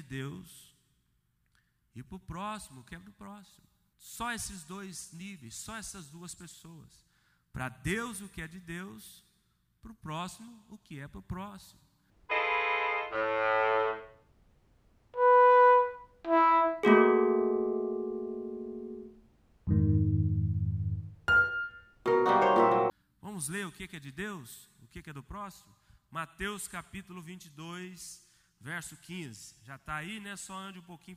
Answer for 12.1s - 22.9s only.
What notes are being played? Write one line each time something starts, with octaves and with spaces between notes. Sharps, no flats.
E4 F4 G#4 A4 B4 D#5
A2
B4
E4
A3 A#3 F#4 G#4
F2 G#2 D#3
F6
B2 A#4
G3 A#3 D#4 F#4
C5 C#5
A#2 C4 E5
F#3